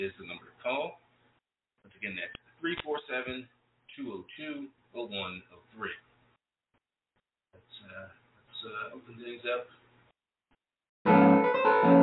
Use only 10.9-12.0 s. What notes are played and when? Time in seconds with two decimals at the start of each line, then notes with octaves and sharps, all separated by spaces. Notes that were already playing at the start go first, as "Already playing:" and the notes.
11.05 G#2 F3 A#3 C#4 A4 B4
11.44 B4
11.54 C5
11.65 A4 B4
11.83 F3 A#3 C#4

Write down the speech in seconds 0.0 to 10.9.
is the number to call. Once again, that's 347-202-0103. Let's uh uh, open things up.